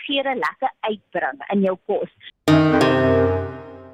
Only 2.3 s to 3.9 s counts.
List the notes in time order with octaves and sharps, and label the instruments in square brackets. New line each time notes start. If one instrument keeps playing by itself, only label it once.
[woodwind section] F#2 [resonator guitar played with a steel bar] D#3
[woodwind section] F2
[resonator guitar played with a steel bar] C3
[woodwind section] F#2